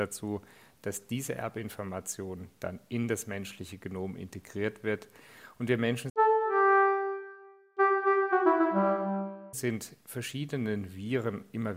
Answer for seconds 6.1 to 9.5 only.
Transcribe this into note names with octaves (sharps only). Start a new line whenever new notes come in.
A4
G4
G4
G4
F#4
E4
E4
G3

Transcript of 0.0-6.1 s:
dazu, dass diese Erbinformation dann in das menschliche Genom integriert wird. Und wir Menschen